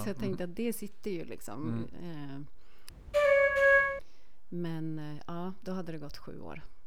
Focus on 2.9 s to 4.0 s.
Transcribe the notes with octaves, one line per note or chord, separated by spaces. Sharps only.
D5
C#5
C#5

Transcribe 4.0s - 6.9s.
men eh, ja, då hade det gått sju år.